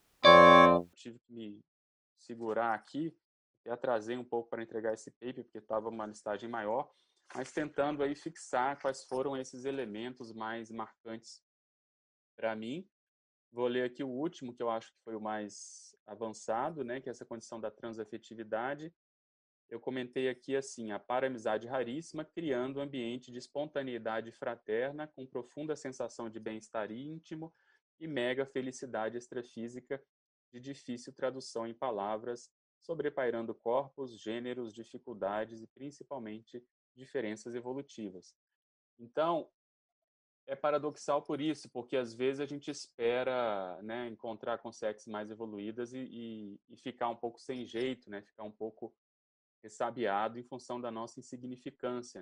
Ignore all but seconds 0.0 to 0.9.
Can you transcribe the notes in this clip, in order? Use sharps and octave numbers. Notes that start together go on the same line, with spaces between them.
F2 C4 C#5 D5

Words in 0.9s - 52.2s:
tive que me segurar aqui, até atrasei um pouco para entregar esse paper porque estava uma listagem maior, mas tentando aí fixar quais foram esses elementos mais marcantes para mim. Vou ler aqui o último, que eu acho que foi o mais avançado, né, que é essa condição da transafetividade. Eu comentei aqui assim, a paramizade raríssima, criando um ambiente de espontaneidade fraterna, com profunda sensação de bem-estar íntimo e mega felicidade extrafísica de difícil tradução em palavras, sobrepairando corpos, gêneros, dificuldades e principalmente diferenças evolutivas. Então, é paradoxal por isso, porque às vezes a gente espera né, encontrar consciências mais evoluídas e, e, e, ficar um pouco sem jeito, né, ficar um pouco ressabiado em função da nossa insignificância.